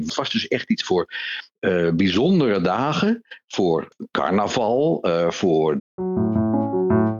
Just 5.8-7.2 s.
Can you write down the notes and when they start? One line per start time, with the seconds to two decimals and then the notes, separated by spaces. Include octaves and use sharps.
5.98 F#3
6.16 A2
6.35 A2
6.53 C#4
6.73 F#3
6.90 A2